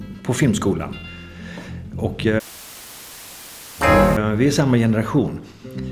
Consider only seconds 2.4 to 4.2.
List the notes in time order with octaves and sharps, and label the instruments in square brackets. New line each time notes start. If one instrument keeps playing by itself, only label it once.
[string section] G1 D#2 [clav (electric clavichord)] C#3 C4 G#4 [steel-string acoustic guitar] C#5 A5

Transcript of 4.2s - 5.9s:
vi är samma generation.